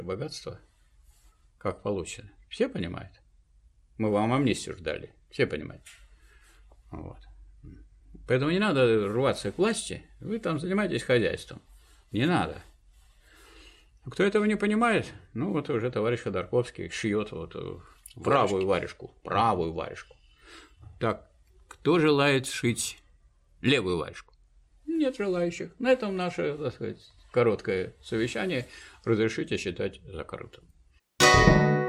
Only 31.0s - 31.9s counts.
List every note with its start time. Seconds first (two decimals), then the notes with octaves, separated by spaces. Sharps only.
31.20 F#4 B4 D#5
31.34 D#1 A2
31.47 D3 G#3 A3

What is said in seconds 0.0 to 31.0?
богатство как получено? Все понимают? Мы вам амнистию ждали, все понимают. Вот. Поэтому не надо рваться к власти, вы там занимаетесь хозяйством. Не надо. Кто этого не понимает, ну вот уже товарищ Ходорковский шьет вот э, правую варежку, правую варежку. Так, кто желает шить левую варежку? Нет желающих. На этом наше, так сказать, короткое совещание разрешите считать закрытым.